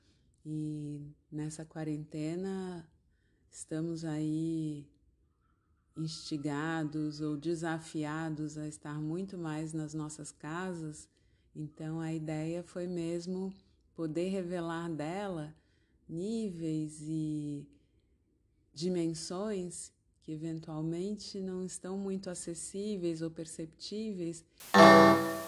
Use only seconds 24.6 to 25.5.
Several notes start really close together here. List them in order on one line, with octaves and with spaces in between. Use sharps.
G2 E3 C#3